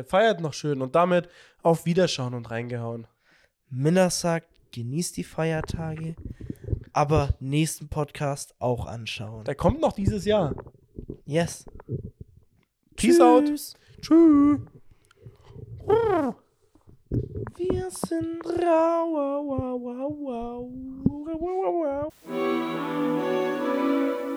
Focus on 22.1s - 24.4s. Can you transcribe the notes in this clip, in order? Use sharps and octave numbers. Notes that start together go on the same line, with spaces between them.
E3 B3 E4 G4 C#5
E3 B3 D4
B3 D4 F#4 C#5
C#4 E4 B4 D5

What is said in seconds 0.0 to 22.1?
Feiert noch schön und damit auf Wiederschauen und reingehauen. Miller sagt, genießt die Feiertage, aber nächsten Podcast auch anschauen. Der kommt noch dieses Jahr. Yes. Peace out. Tschüss. Tschüss. Wir sind rau, wow, wow, wow.